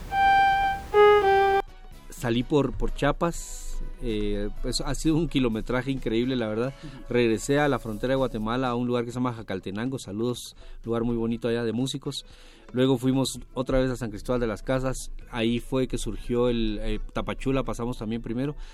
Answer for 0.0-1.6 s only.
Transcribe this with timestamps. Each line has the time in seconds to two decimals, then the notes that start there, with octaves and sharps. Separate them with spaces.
0.12 G5
0.94 G#4
1.24 G4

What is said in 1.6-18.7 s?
salí por, por Chiapas, pues ha sido un kilometraje increíble, la verdad. Regresé a la frontera de Guatemala, a un lugar que se llama Jacaltenango, saludos, lugar muy bonito allá de músicos. Luego fuimos otra vez a San Cristóbal de las Casas, ahí fue que surgió el eh, Tapachula, pasamos también primero,